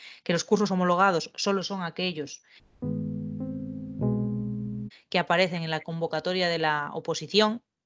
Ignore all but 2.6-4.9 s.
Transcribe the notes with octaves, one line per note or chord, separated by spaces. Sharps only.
G2 D#3 G#3 B3
C4
C2 B2 G#3